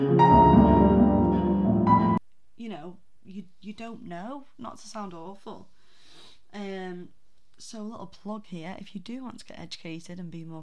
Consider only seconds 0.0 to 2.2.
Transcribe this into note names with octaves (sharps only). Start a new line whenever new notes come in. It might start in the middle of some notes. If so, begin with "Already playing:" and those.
Already playing: C#3
F3
A#5
D2
G2
G3
G2
F3
F3
A2
F2 B5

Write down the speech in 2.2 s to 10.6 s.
you know you you don't know. Not to sound awful. Um so, a little plug here if you do want to get educated and be more